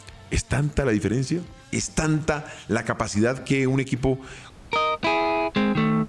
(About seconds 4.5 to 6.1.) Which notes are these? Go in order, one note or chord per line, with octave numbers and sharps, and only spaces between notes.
A#4 D#5
E4 G#4
G#3 C4
D#3 A3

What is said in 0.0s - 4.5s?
¿Es tanta la diferencia? ¿Es tanta la capacidad que un equipo